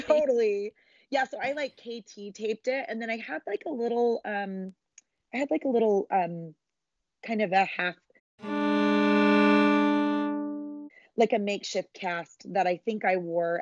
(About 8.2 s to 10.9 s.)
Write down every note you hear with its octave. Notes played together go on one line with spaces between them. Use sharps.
G#3 D4